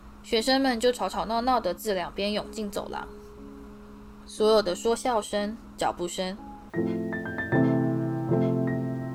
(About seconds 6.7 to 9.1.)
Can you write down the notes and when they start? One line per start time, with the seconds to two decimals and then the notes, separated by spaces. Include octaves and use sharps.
6.74 A2 F3 A3 C4 A#6
7.13 A6
7.25 G6
7.38 A6
7.52 C3 E3 A3 C4 A6
8.29 C3 F3 A3 C4
8.67 A#6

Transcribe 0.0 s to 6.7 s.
学生们就吵吵闹闹地自两边涌进走廊。所有的说笑声、脚步声